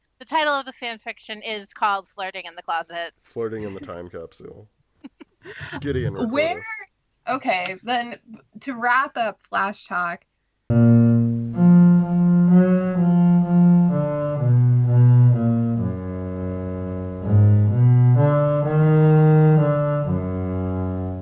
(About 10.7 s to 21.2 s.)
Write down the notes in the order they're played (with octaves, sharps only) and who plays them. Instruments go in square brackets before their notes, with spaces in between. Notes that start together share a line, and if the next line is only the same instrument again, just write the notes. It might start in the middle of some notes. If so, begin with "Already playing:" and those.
Already playing: [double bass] A#2
F3
F3
F#3
F3
F3
D3
B2
B2
A#2
F#2
G#2
B2
D3
D#3
D3
F#2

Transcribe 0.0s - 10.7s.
the title of the fan fiction is called "Flirting in the Closet." Flirting in the time capsule. Gideon record Where? Okay, then to wrap up Flash Talk,